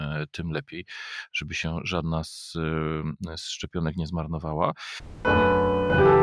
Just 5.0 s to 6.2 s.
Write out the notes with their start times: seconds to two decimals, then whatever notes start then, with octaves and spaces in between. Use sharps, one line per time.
5.25 F#2 D3 A3 B4
5.89 F#2 C#3 E3 B4
5.98 G4
6.05 A4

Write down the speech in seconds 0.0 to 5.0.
tym lepiej, żeby się żadna z, e, z szczepionek nie zmarnowała.